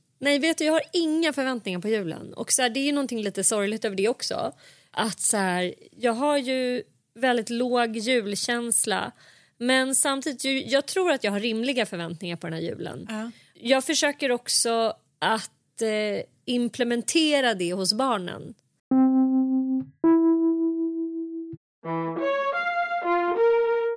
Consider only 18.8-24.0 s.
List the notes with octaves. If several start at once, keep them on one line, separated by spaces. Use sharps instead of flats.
C4
E4
E3
C#5
F5
F4
A#4